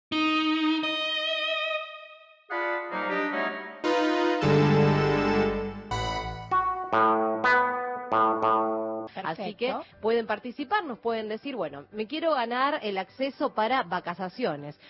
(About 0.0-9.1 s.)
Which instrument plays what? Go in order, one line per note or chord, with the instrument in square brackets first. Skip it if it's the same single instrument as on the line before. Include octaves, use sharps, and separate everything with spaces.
[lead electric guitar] D#4
D#5
[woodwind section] F4 G#4 D5 F#5 A5 B5
G#2 F#3 G3 A#3 D#4
D4 G4 D#5
F#3 G3 A3 C#4 D#4 E4
[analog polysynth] D#4 F4 B4
G1 D3 G3 G#3 A4 E7
A1 F#5 B5
[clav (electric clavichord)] F#4
A2
B3
A2
A2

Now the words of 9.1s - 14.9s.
Así que pueden participar, nos pueden decir, bueno, me quiero ganar el acceso para vacaciones.